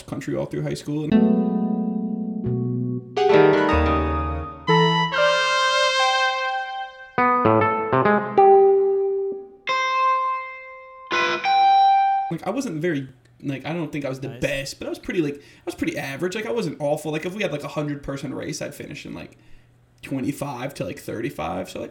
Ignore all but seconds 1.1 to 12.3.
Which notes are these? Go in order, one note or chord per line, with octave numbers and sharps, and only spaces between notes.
F#3 G#3 A3 B3
B2 F#4
G4 G#4 F#5
D#3 G3 A3
D#3 B5 F#6
D#2 C#5 A5 A#5 D#6
C#3
E3 A4 A#5 B5
C5 D5 F6 G6
G5 G6
B3
A2
A4
C3
G#3
G4
C5
F4 B4
G5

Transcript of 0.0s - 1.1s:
country all through high school and